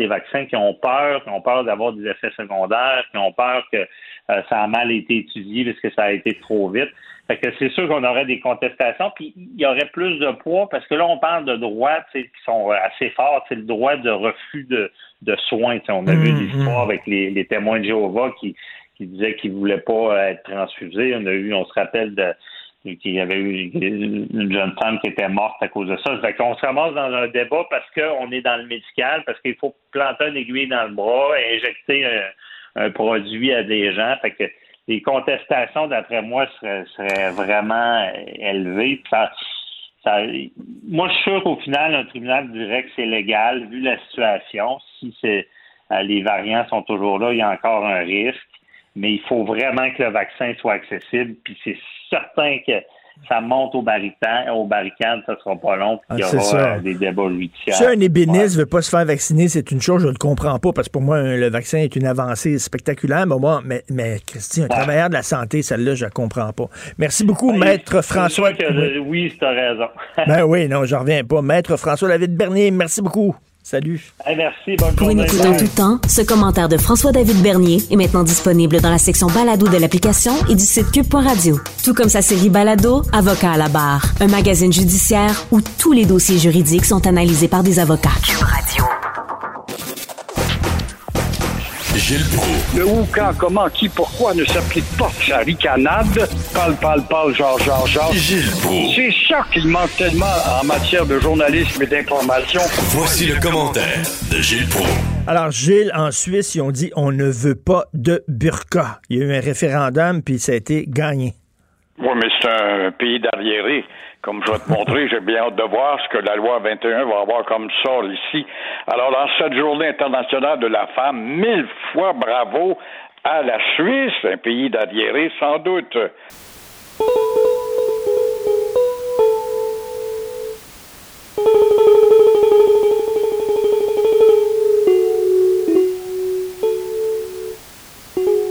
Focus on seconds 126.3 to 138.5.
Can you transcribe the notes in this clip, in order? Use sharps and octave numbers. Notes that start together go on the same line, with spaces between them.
A4
B4
A4
A4
B4
B4
A4
G#4
A4
G#4
B4
A4
G#4
A4
G#4
A4
G#4
A4
G#4
A4
G#4
A4
G#4
A4
G#4
A4
G#4
A4
G#4
A4
G#4
A4
G#4
A4
G#4
A4
G#4
A4
G#4
A4
G#4
A4
G#4
A4
G#4
A4
G#4
A4
G#4
F#4
E4
F#4
A4
F#4
G#4